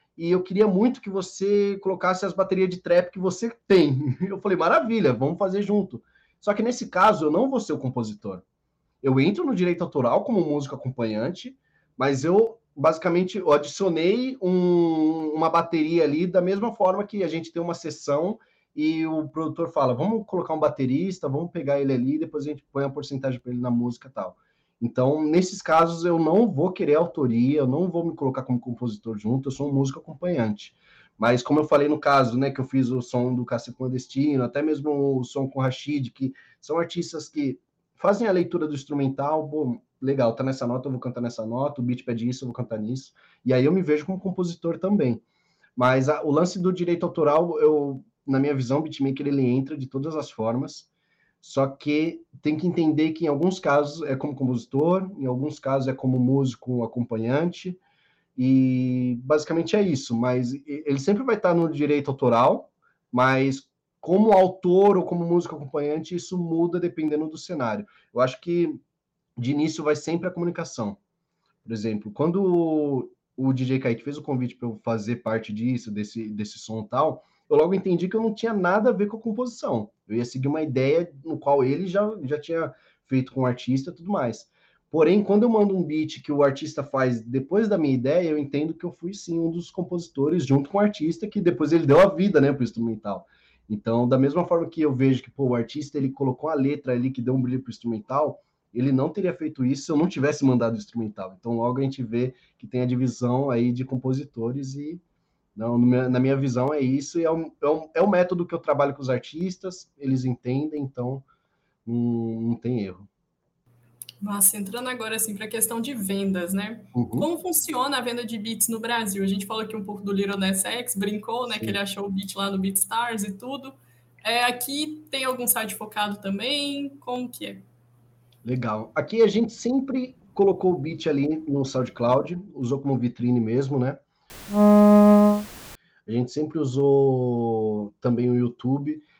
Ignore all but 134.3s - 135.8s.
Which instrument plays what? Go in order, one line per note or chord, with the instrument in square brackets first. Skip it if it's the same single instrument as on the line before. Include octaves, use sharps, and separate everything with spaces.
[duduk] G#3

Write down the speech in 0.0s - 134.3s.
e eu queria muito que você colocasse as baterias de trap que você tem. Eu falei, maravilha, vamos fazer junto. Só que nesse caso, eu não vou ser o compositor. Eu entro no direito autoral como músico acompanhante, mas eu basicamente eu adicionei um, uma bateria ali da mesma forma que a gente tem uma sessão e o produtor fala, vamos colocar um baterista, vamos pegar ele ali, depois a gente põe a porcentagem para ele na música tal. Então, nesses casos, eu não vou querer autoria, eu não vou me colocar como compositor junto, eu sou um músico acompanhante. Mas, como eu falei no caso, né, que eu fiz o som do Cássio Clandestino, até mesmo o som com o Rashid, que são artistas que fazem a leitura do instrumental, bom, legal, tá nessa nota, eu vou cantar nessa nota, o beat pede isso, eu vou cantar nisso. E aí eu me vejo como compositor também. Mas a, o lance do direito autoral, eu, na minha visão, o beatmaker ele entra de todas as formas. Só que tem que entender que em alguns casos é como compositor, em alguns casos é como músico acompanhante, e basicamente é isso. Mas ele sempre vai estar no direito autoral, mas como autor ou como músico acompanhante, isso muda dependendo do cenário. Eu acho que de início vai sempre a comunicação. Por exemplo, quando o, DJ Kaique fez o convite para eu fazer parte disso, desse, desse som tal, eu logo entendi que eu não tinha nada a ver com a composição. Eu ia seguir uma ideia no qual ele já, já tinha feito com o artista e tudo mais. Porém, quando eu mando um beat que o artista faz depois da minha ideia, eu entendo que eu fui sim um dos compositores junto com o artista, que depois ele deu a vida, né, pro instrumental. Então, da mesma forma que eu vejo que pô, o artista ele colocou a letra ali que deu um brilho pro instrumental, ele não teria feito isso se eu não tivesse mandado o instrumental. Então, logo a gente vê que tem a divisão aí de compositores e não, na minha visão é isso, e é o, é, é método que eu trabalho com os artistas, eles entendem, então não, não tem erro. Nossa, entrando agora assim para a questão de vendas, né? Uhum. Como funciona a venda de beats no Brasil? A gente falou aqui um pouco do Little Ness X, brincou, né? Sim. Que ele achou o beat lá no BeatStars e tudo. É, aqui tem algum site focado também? Como que é? Legal. Aqui a gente sempre colocou o beat ali no SoundCloud, usou como vitrine mesmo, né?